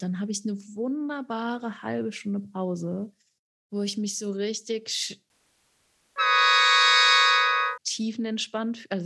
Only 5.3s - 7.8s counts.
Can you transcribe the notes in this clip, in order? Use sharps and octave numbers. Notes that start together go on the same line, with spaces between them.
A#4 B4 C#5 C#6 D#6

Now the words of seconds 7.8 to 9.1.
tiefenentspannt, also